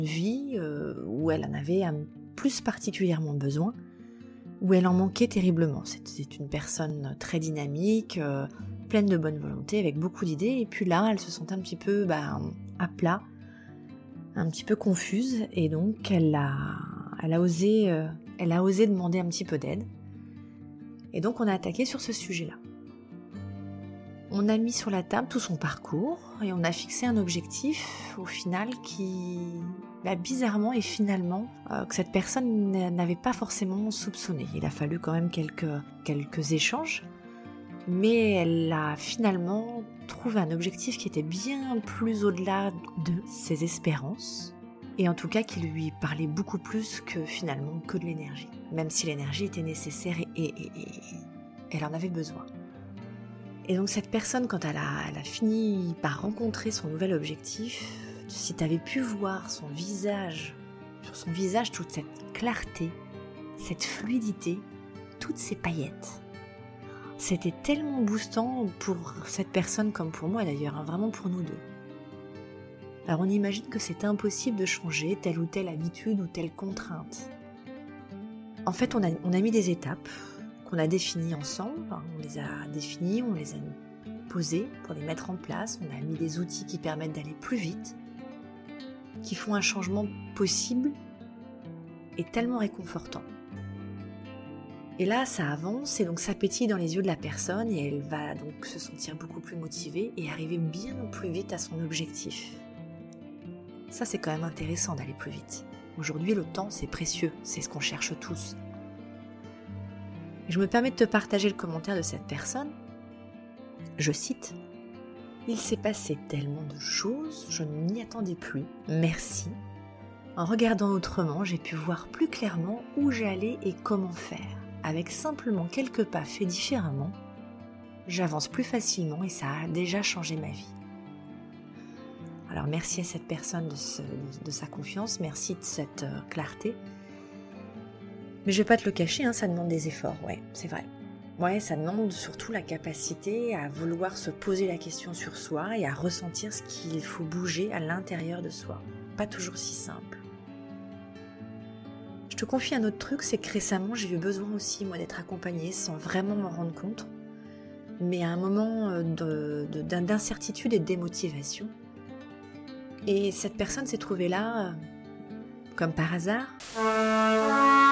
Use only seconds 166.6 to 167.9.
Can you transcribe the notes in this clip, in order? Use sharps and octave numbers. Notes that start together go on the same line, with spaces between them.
A3
C#4